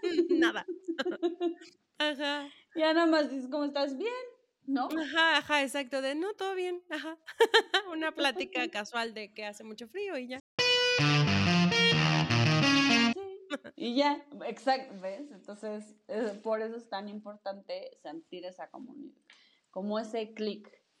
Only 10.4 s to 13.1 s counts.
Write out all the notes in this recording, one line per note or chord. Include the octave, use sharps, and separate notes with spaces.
B4
D3
G2
F3
A#4
D#2
A#2
D#3
C#4
A#3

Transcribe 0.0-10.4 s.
nada. Ajá. Ya nada más dices, ¿cómo estás? Bien, ¿no? Ajá, ajá, exacto, de no, todo bien, ajá. Una plática casual de que hace mucho frío y ya.